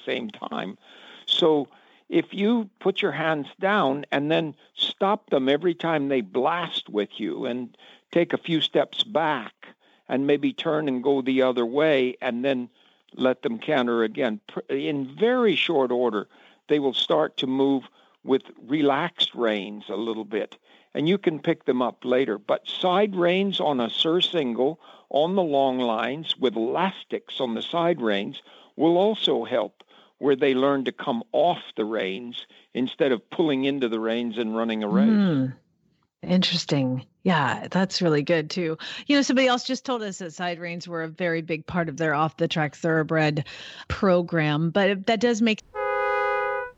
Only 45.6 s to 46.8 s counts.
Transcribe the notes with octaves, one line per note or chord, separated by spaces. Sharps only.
G#4 B4 C5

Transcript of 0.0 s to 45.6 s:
same time. So if you put your hands down and then stop them every time they blast with you and take a few steps back and maybe turn and go the other way and then let them counter again in very short order they will start to move with relaxed reins a little bit and you can pick them up later. But side reins on a surcingle on the long lines with elastics on the side reins will also help where they learn to come off the reins instead of pulling into the reins and running a race. Mm. Interesting. Yeah, that's really good too. You know, somebody else just told us that side reins were a very big part of their off the track thoroughbred program, but that does make